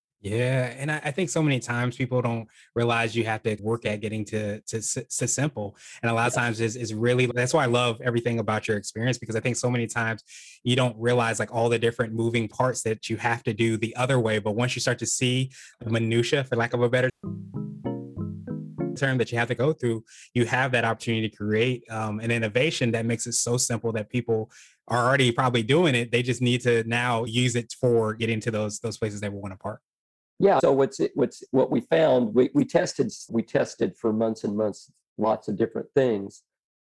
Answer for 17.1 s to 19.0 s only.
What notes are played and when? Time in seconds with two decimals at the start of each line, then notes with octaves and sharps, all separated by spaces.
17.23 G#2 E3 G3
17.54 C3 D#3 G#3
17.84 B2 G#3 C#4 F4 A#4
18.17 G2 E3 G#3
18.47 D#3 G#3 B3
18.78 D3 F3 A3 C#4 F4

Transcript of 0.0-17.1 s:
Yeah, and I, I, think so many times people don't realize you have to work at getting to to, to simple, and a lot of times is is really that's why I love everything about your experience because I think so many times you don't realize like all the different moving parts that you have to do the other way, but once you start to see the minutia, for lack of a better